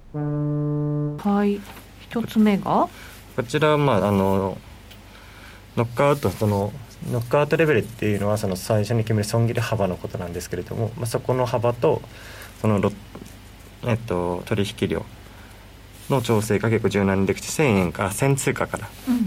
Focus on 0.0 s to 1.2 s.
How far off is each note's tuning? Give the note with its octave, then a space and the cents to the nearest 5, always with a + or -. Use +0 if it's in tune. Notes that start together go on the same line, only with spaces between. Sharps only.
D3 +10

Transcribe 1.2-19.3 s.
はい。1つ目が？こちらはまああのノックアウトそのノックアウトレベルっていうのはその最初に決める損切り幅のことなんですけれども、まあ、そこの幅とそのロ、えっと、取引量 の調整が結構柔軟にできて1000円か1000通貨から